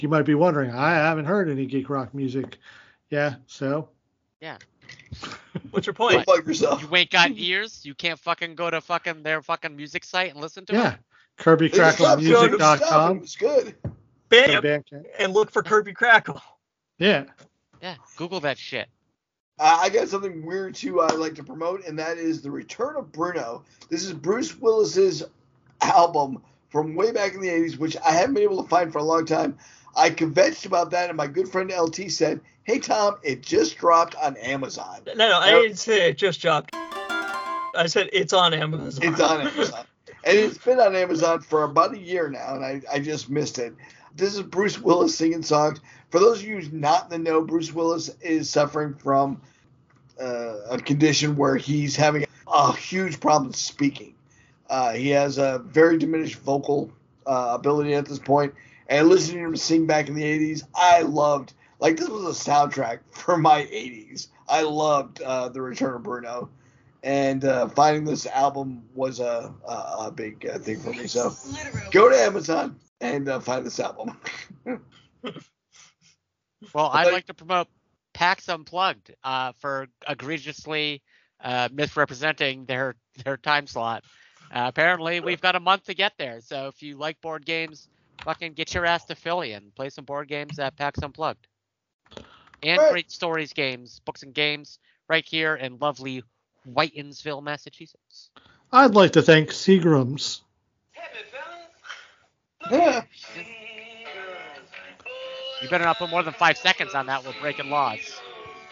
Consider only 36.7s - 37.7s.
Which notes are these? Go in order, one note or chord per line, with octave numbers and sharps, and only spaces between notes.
E4 C6
G4 D5
E4 F5
G5
G4 D5
C6
E4